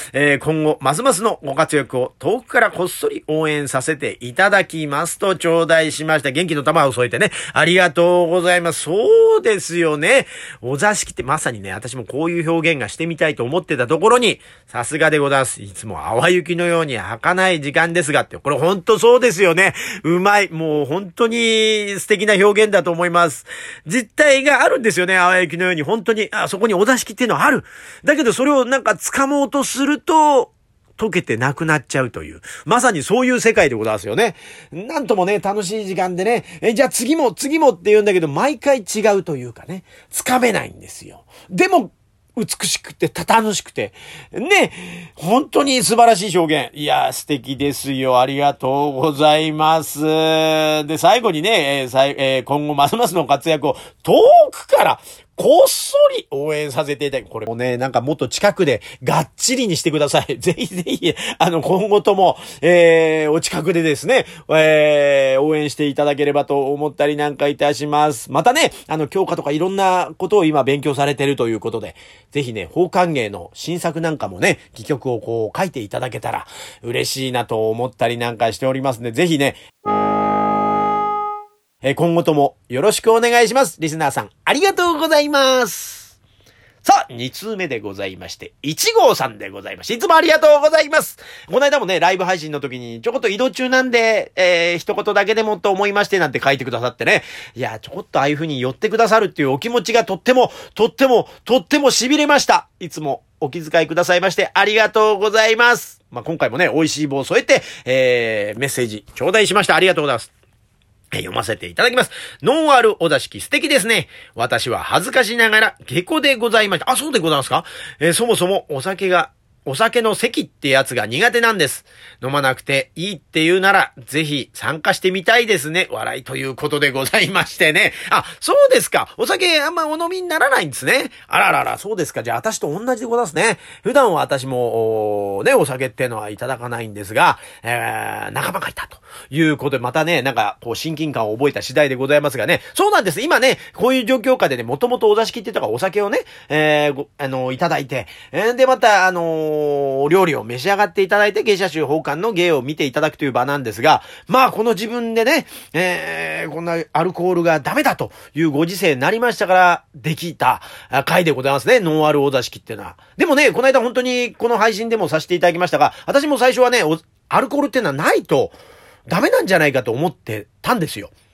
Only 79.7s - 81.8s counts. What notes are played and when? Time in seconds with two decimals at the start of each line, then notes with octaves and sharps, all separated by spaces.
79.86 G#1 G#4